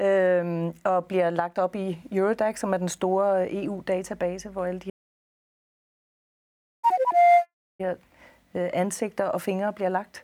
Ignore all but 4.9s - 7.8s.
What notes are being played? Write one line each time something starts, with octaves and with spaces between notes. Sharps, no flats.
A#5
F#5
C5
B5
F5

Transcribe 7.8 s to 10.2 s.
her øh, ansigter og fingre bliver lagt.